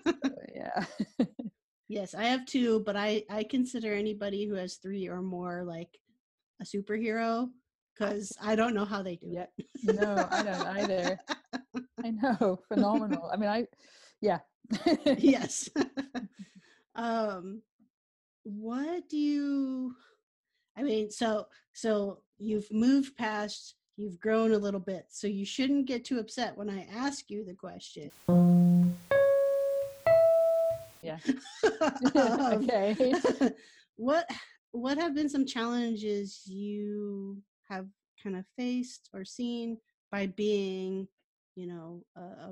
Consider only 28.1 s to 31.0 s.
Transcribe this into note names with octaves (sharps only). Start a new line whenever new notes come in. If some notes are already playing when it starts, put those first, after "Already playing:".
F3
C#5
E5